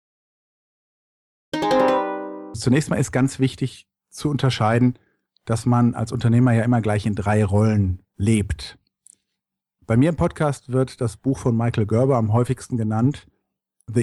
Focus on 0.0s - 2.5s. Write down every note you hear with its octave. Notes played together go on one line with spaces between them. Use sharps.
D#4
G#3
C4
G3
B4